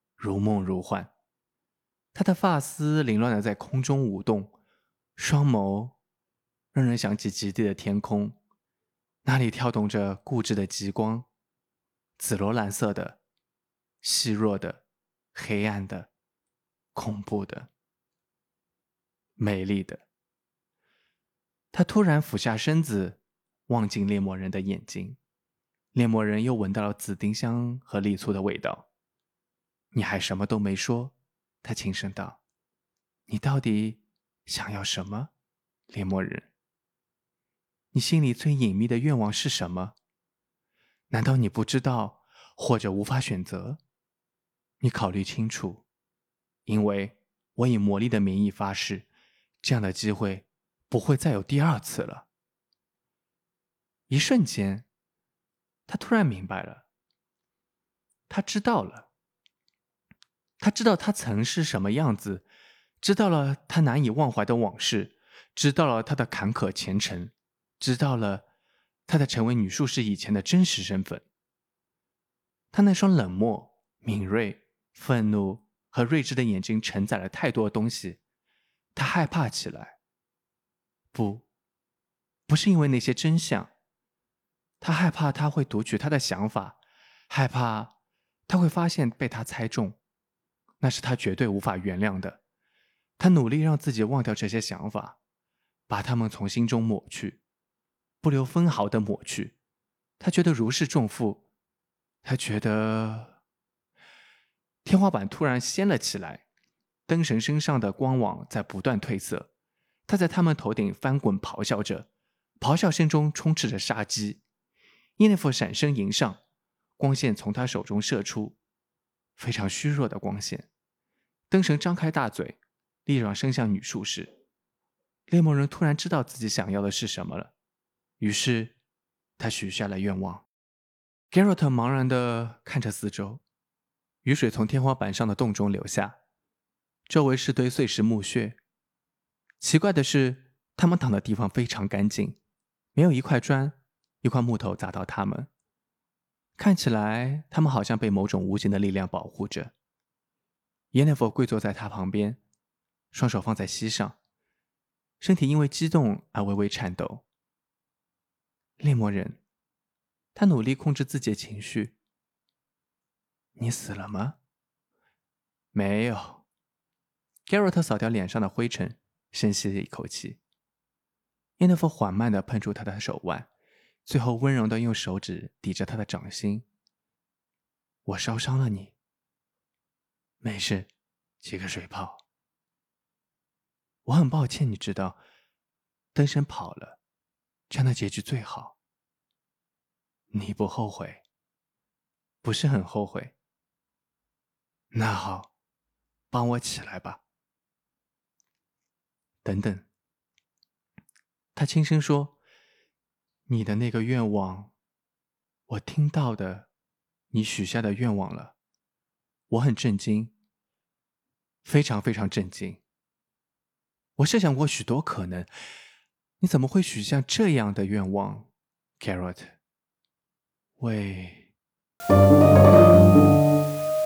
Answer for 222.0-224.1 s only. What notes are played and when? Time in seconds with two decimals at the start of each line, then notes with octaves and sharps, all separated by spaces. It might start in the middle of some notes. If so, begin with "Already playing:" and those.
Already playing: F5
222.09 G2 D5
222.30 D3
222.41 D#5
222.51 G2 C#5
222.64 D5
222.72 F3 D#5
222.93 G2
223.15 D3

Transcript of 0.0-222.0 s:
如梦如幻。他的发丝凌乱的在空中舞动，双眸让人想起极地的天空，那里跳动着固执的极光，紫罗兰色的、细弱的、黑暗的、恐怖的、美丽的。他突然俯下身子，望进猎魔人的眼睛。猎魔人又闻到了紫丁香和栗醋的味道。你还什么都没说，他轻声道：“你到底想要什么，猎魔人？你心里最隐秘的愿望是什么？难道你不知道，或者无法选择？你考虑清楚，因为我以魔力的名义发誓，这样的机会。”不会再有第二次了。一瞬间，他突然明白了。他知道了，他知道他曾是什么样子，知道了他难以忘怀的往事，知道了他的坎坷前程，知道了他的成为女术士以前的真实身份。他那双冷漠、敏锐、愤怒和睿智的眼睛承载了太多东西，他害怕起来。不，不是因为那些真相。他害怕他会读取他的想法，害怕他会发现被他猜中，那是他绝对无法原谅的。他努力让自己忘掉这些想法，把他们从心中抹去，不留分毫的抹去。他觉得如释重负，他觉得天花板突然掀了起来，灯神身上的光网在不断褪色。他在他们头顶翻滚，咆哮着，咆哮声中充斥着杀机。伊内弗闪身迎上，光线从他手中射出，非常虚弱的光线。灯神张开大嘴，利让伸向女术士。猎魔人突然知道自己想要的是什么了，于是他许下了愿望。Garrett 茫然的看着四周，雨水从天花板上的洞中流下，周围是堆碎石墓穴。奇怪的是，他们躺的地方非常干净，没有一块砖、一块木头砸到他们。看起来，他们好像被某种无形的力量保护着。耶奈弗跪坐在他旁边，双手放在膝上，身体因为激动而微微颤抖。猎魔人，他努力控制自己的情绪。你死了吗？没有。盖洛特扫掉脸上的灰尘，深吸了一口气。耶奈弗缓慢地碰触他的手腕。最后，温柔的用手指抵着他的掌心。我烧伤了你。没事，起个水泡。我很抱歉，你知道，灯神跑了，这样的结局最好。你不后悔？不是很后悔。那好，帮我起来吧。等等，他轻声说。你的那个愿望，我听到的，你许下的愿望了，我很震惊，非常非常震惊。我设想过许多可能，你怎么会许下这样的愿望，Carrot？为